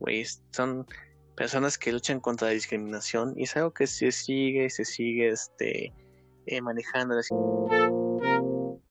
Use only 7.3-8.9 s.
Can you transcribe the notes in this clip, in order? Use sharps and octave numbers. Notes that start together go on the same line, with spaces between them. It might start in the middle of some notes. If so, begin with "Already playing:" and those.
Already playing: A2 F3 A#3
A#2 F3 A#3 A4
C3 F3 A#3 A#4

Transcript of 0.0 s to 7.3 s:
güey, son personas que luchan contra la discriminación y es algo que se sigue, se sigue, este, eh, manejando las